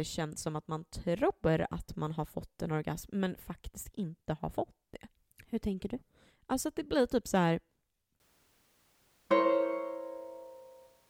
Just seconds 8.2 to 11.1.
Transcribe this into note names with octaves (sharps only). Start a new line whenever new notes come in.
E4 A#4 C5 C#5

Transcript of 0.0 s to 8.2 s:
känns som att man tror att man har fått en orgasm men faktiskt inte har fått det. Hur tänker du? Alltså att det blir typ så här,